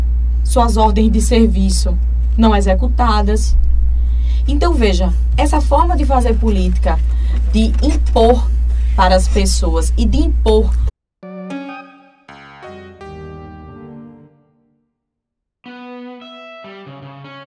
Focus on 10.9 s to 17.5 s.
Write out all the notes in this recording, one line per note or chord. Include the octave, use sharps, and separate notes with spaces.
F#3 D5
C#4
G5 D#6
C#2
F2 G3 F#4 D#5
G1 D#2 G3 G4
D3 A#3
B3
E5
G3
C#3
C#3
C#4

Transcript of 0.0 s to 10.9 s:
suas ordens de serviço não executadas. Então veja, essa forma de fazer política, de impor para as pessoas e de impor